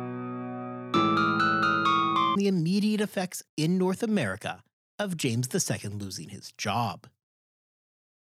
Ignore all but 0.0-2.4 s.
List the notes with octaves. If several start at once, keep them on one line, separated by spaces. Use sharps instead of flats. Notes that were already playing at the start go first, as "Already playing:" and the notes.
Already playing: B2 F#3
A2 E3 G#3 D6 E6
D#6 F6
E6 F#6
D#6 F6
C#6 D#6
C6 D6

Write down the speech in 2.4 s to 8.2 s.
the immediate effects in North America of James II losing his job.